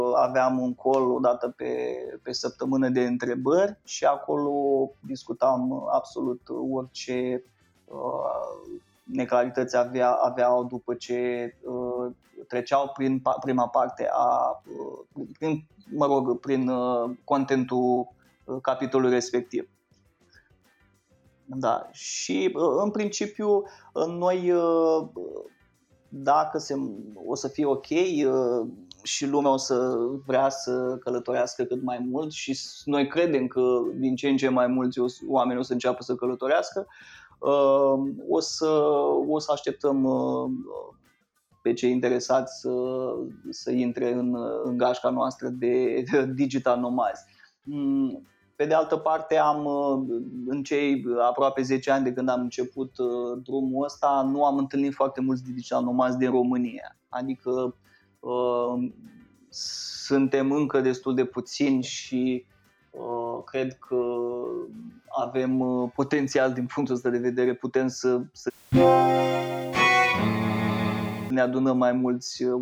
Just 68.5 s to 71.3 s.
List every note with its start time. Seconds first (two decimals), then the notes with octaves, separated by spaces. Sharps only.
68.72 C3 C4 D#4 F4 F5
69.73 F#4 B4 C#6
70.14 F#2 A2 G#3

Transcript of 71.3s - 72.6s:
ne adunăm mai mulți uh,